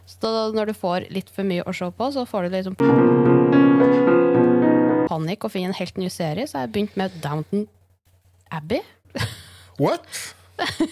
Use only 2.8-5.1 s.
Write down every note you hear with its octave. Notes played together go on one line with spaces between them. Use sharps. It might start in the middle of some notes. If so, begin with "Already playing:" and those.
Already playing: C#3 F3 A#3 C#4
B2
F3
C#3
C#3 F3
C#4
B3
F3
B2 F3
D#4
B3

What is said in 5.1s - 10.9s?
panikk og finner en helt ny serie. Så jeg begynte med Downton Abbey. What?